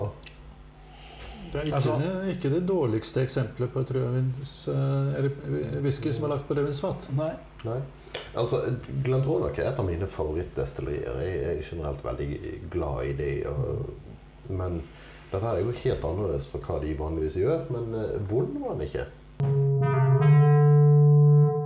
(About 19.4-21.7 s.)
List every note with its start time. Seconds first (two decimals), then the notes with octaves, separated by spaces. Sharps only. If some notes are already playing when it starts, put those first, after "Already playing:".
Already playing: C#3
19.81 C#3
19.93 C3
20.07 C#3
20.20 D3